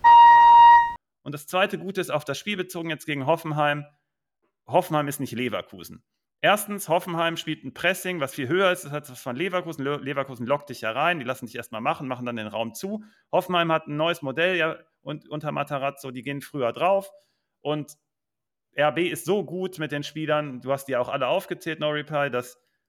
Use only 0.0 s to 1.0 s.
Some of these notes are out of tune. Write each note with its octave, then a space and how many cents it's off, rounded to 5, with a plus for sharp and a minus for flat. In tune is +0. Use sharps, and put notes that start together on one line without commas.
A#5 +20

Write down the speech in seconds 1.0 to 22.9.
Und das zweite Gute ist auf das Spiel bezogen jetzt gegen Hoffenheim. Hoffenheim ist nicht Leverkusen. Erstens, Hoffenheim spielt ein Pressing, was viel höher ist als das von Leverkusen. Leverkusen lockt dich ja rein, die lassen dich erstmal machen, machen dann den Raum zu. Hoffenheim hat ein neues Modell ja, und unter Matarazzo, die gehen früher drauf. Und RB ist so gut mit den Spielern, du hast die auch alle aufgezählt, No Reply, dass